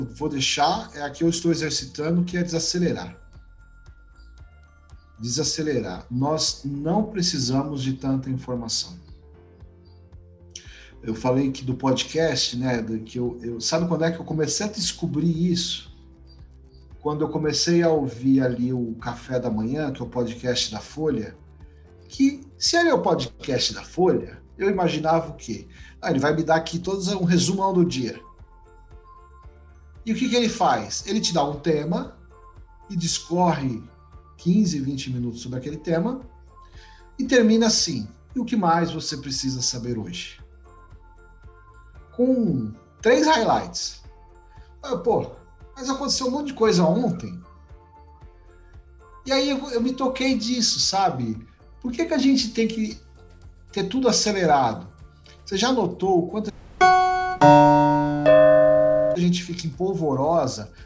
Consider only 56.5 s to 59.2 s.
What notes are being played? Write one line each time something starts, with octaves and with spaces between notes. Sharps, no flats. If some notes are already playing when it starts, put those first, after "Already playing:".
F#4 C#7
D3 A#5
C5 D5 D#5